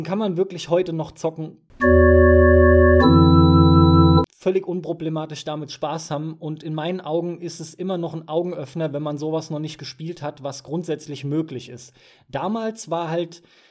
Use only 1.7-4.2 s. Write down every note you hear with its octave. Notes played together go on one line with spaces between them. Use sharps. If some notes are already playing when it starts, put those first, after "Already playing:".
E2 F#4 C#5 D5
F2 D3 E3 C4 E4 E6